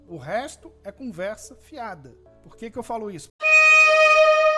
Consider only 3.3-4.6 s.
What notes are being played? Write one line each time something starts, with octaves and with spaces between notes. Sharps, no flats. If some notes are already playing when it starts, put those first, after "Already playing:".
D#5 D#7